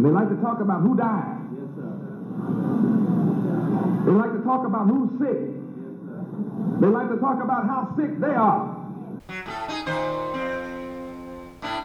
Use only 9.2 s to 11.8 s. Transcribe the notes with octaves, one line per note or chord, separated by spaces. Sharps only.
F#3
A2 G#4 A4
D#4 E4 G#4
A#2 D#3 C5
F2 C4
A2 D4 E4